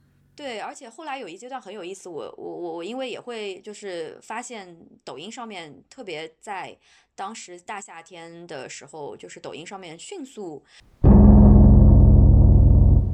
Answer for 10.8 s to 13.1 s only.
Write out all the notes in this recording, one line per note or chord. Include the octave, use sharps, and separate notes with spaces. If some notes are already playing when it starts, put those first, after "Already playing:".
F#1 C2 F#2 G#3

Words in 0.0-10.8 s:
对，而且后来有一阶段很有意思，我我我我因为也会就是发现抖音上面特别在当时大夏天的时候，就是抖音上面迅速，